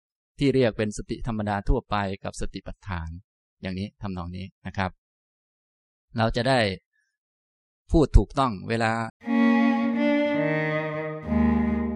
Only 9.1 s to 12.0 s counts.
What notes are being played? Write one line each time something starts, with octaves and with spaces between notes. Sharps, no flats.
A#3 C#4
D4
D#3
D#2 G#3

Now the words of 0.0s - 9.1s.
ที่เรียกเป็นสติธรรมดาทั่วไปกับสติปัฏฐานอย่างนี้ทำนองนี้นะครับเราจะได้พูดถูกต้องเวลา